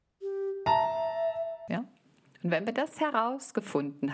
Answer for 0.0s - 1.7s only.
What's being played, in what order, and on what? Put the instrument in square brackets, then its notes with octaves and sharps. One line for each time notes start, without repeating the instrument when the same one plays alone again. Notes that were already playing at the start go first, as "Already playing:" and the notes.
[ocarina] G4
[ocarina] E5 [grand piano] A5 A#5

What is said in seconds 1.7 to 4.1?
ja? Und wenn wir das herausgefunden